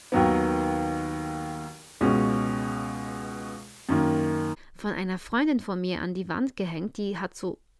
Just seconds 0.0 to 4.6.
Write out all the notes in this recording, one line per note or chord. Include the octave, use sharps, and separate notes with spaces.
D#2 D#3 F#3 B3
C#2 B2 G#3 C#4
F#2 D#3 A#3